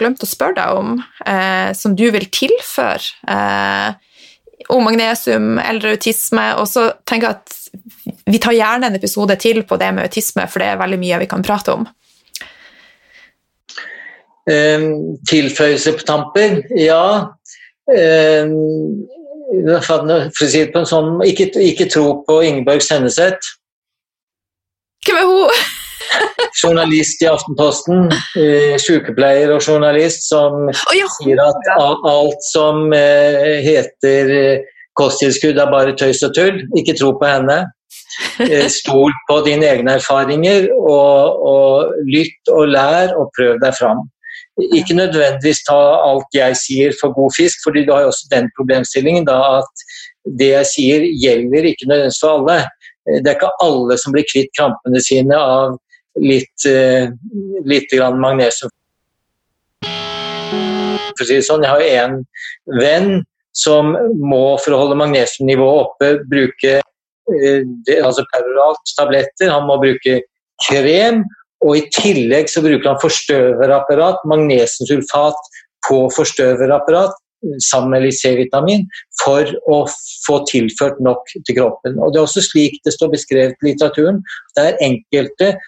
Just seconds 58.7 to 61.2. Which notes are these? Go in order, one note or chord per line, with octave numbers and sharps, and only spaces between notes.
G#4 E5
G#3 F#4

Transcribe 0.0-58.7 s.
glemt å spørre deg om, eh, som du vil tilføre eh, om magnesium eller autisme, og så tenker jeg at vi tar gjerne en episode til på det med autisme, for det er veldig mye vi kan prate om. Ehm, tilføyelse på tamper? Ja. Ehm, for å si det på en sånn ikke, ikke tro på Ingeborg Senneset. Hvem er hun? journalist i Aftenposten, eh, sykepleier og journalist, som oh, ja. sier at alt som eh, heter eh, kosttilskudd er bare tøys og tull. Ikke tro på henne. Stol på dine egne erfaringer, og, og lytt og lær, og prøv deg fram. Ikke nødvendigvis ta alt jeg sier for god fisk, fordi du har jo også den problemstillingen da at det jeg sier gjelder ikke nødvendigvis for alle. Det er ikke alle som blir kvitt krampene sine av litt, eh, litt magnesium,